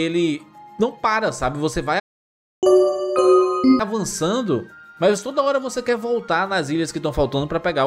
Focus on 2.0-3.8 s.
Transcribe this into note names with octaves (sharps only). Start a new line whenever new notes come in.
F#4 D5
F#4 C5 D#6
C4